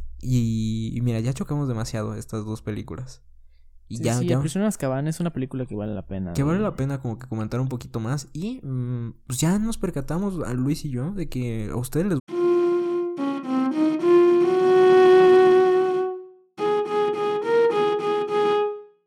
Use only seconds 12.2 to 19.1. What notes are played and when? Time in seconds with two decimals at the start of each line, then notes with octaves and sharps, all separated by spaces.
12.33 F4
13.18 C#4
13.46 C4
13.74 D#4
14.03 F4
14.46 F#4
16.59 G#4
16.88 G#4
17.16 G#4
17.45 A#4
17.73 G#4
18.02 G#4
18.31 G#4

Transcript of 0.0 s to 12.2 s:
Y, y mira, ya chocamos demasiado estas dos películas. Y Sí, ya, sí, ya. El prisionero de Azkaban es una película que vale la pena. Que vale la pena como que comentar un poquito más. Y mm, pues ya nos percatamos, a Luis y yo, de que a ustedes les